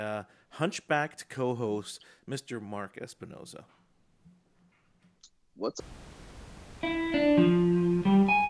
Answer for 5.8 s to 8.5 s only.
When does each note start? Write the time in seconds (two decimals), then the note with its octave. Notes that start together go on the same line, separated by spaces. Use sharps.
6.83 E4
7.14 D4
7.37 F3
8.05 G3
8.28 G#5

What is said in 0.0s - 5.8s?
uh, hunchbacked co host, Mr. Mark Espinoza. What's